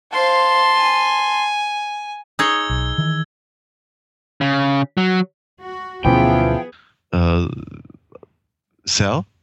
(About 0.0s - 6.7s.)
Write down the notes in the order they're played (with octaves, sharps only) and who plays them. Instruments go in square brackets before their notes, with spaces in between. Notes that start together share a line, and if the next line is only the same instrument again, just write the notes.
[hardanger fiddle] C5 F5 [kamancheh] A5 C6
[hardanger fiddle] G#5
[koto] D#4 G#4 C#5 [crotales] E6 G#6 G7
[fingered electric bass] B1
D#3 E3
[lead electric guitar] C#3
F#3
[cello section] F#4
[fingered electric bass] D2 B2 C#4 [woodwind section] E3 F3 [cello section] B3 G#4 [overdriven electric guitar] G5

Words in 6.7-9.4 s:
äh, Cell,